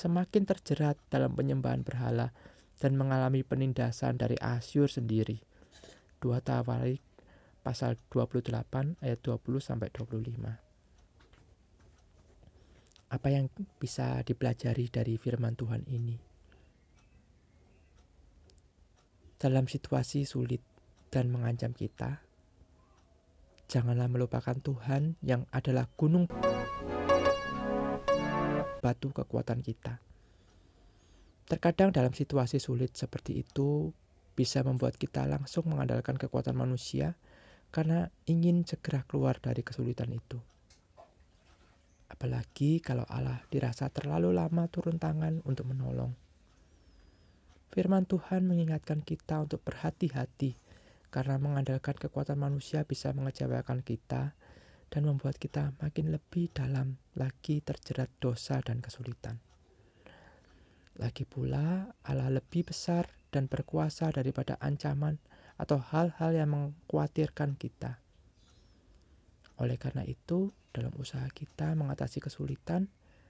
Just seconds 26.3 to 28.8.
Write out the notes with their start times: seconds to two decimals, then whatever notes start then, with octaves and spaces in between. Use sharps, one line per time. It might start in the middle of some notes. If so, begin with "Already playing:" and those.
Already playing: A2 F#3 B3
26.43 C#5
26.76 F2 F3 B3 D4 G#4
27.09 C#5
27.25 C#5
27.41 C#3 G#3 B3
28.08 D3 F3 A3 D4 C#5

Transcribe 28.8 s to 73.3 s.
batu kekuatan kita. Terkadang dalam situasi sulit seperti itu bisa membuat kita langsung mengandalkan kekuatan manusia karena ingin segera keluar dari kesulitan itu. Apalagi kalau Allah dirasa terlalu lama turun tangan untuk menolong. Firman Tuhan mengingatkan kita untuk berhati-hati karena mengandalkan kekuatan manusia bisa mengecewakan kita dan membuat kita makin lebih dalam lagi terjerat dosa dan kesulitan. Lagi pula, Allah lebih besar dan berkuasa daripada ancaman atau hal-hal yang mengkhawatirkan kita. Oleh karena itu, dalam usaha kita mengatasi kesulitan,